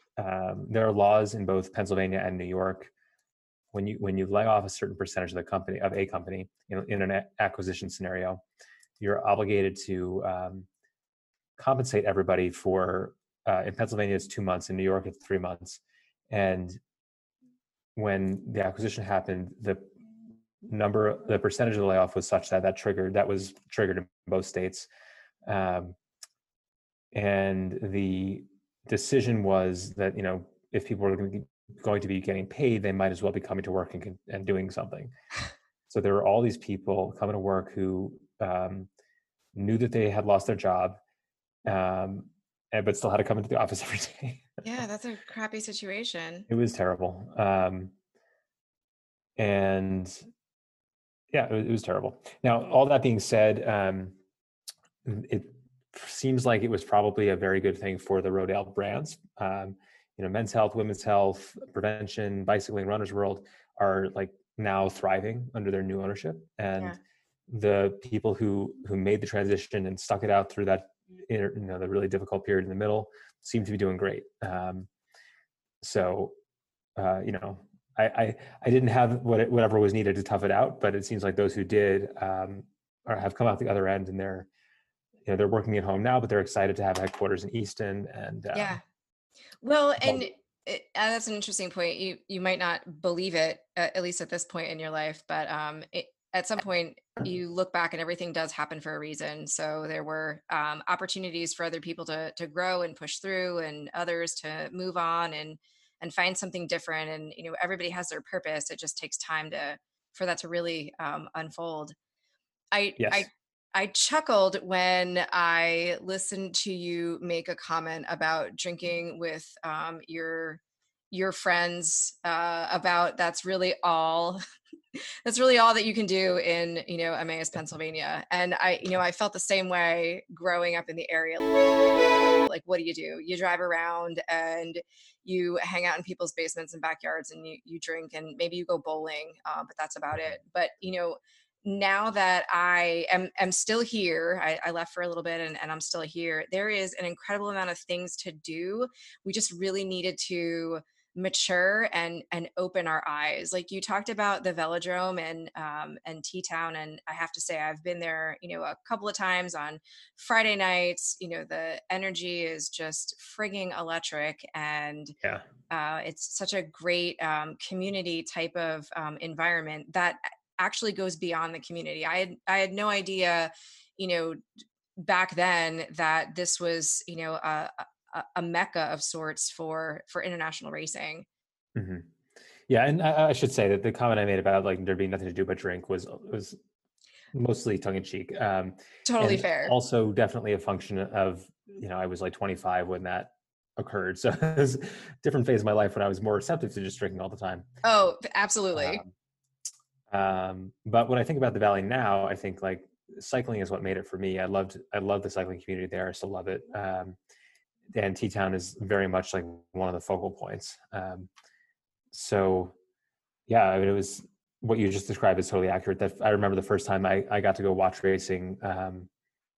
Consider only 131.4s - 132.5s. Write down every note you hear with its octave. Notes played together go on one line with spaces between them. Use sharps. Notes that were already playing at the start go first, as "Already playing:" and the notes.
Already playing: C#4 E4 A4
C#5
B4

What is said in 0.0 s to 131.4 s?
um, there are laws in both Pennsylvania and New York when you when you lay off a certain percentage of the company of a company you know, in an acquisition scenario, you're obligated to um, compensate everybody for uh, in Pennsylvania it's two months, in New York it's three months, and when the acquisition happened, the number the percentage of the layoff was such that that triggered that was triggered in both states, um, and the decision was that you know if people were going to going to be getting paid, they might as well be coming to work and, and doing something. So there were all these people coming to work who um, knew that they had lost their job, um, and but still had to come into the office every day. yeah, that's a crappy situation. It was terrible, um, and yeah, it, it, was terrible. Now, all that being said, um, it seems like it was probably a very good thing for the Rodale brands. Um, you know, men's health, women's health, prevention, bicycling, runner's world are like now thriving under their new ownership, and yeah. the people who who made the transition and stuck it out through that you know the really difficult period in the middle seem to be doing great. Um, so, uh, you know, I, I, I didn't have what it, whatever was needed to tough it out, but it seems like those who did um, are, have come out the other end, and they're you know they're working at home now, but they're excited to have headquarters in Easton and uh, yeah. Well, and it, uh, that's an interesting point. You you might not believe it, uh, at least at this point in your life, but um, it, at some point you look back and everything does happen for a reason. So there were um, opportunities for other people to to grow and push through, and others to move on and and find something different. And you know, everybody has their purpose. It just takes time to for that to really um, unfold. I yes. I I chuckled when I listened to you make a comment about drinking with um, your your friends uh, about that's really all that's really all that you can do in you know Emmaus, Pennsylvania. And I you know I felt the same way growing up in the area.